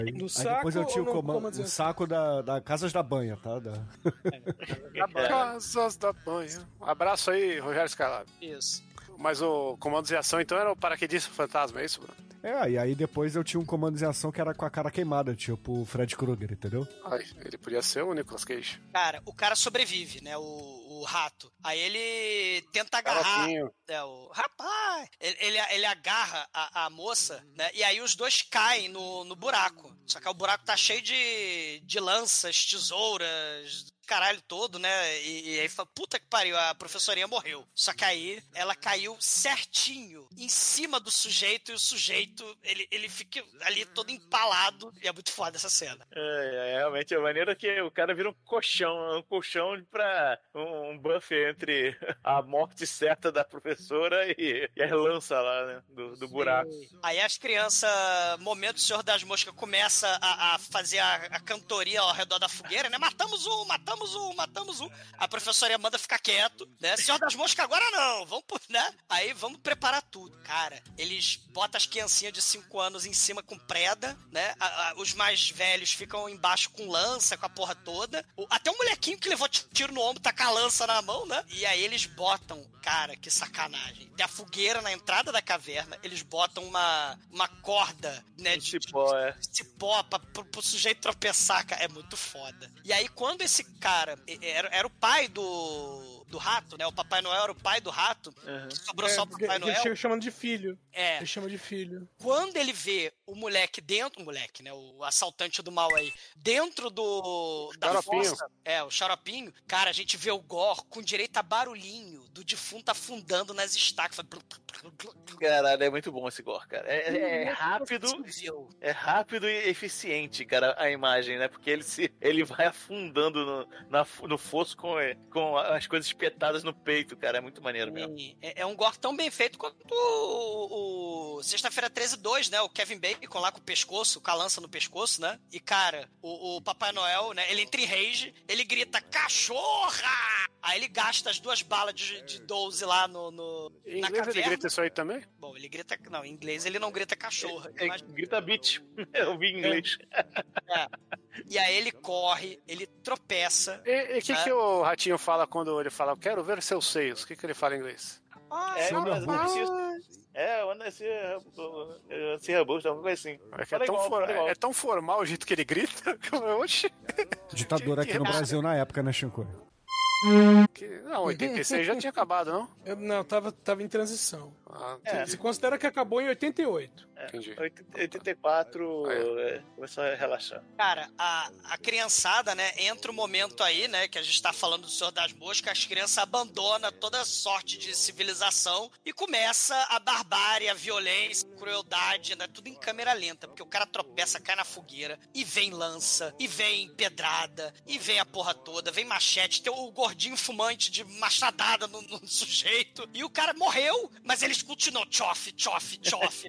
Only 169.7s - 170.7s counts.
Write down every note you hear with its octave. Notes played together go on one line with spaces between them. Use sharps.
C6
G#3